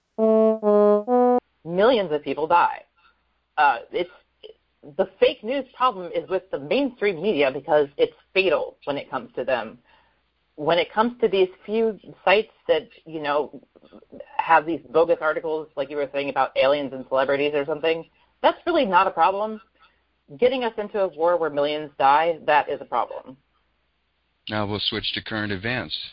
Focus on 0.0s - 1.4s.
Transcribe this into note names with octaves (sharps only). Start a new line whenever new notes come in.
A3
G#3
B3